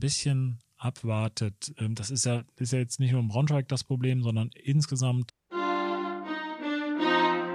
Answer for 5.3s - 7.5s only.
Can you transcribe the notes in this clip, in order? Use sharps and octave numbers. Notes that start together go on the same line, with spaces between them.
G3 D4 F4
D#4
D4
F3 C4 D#4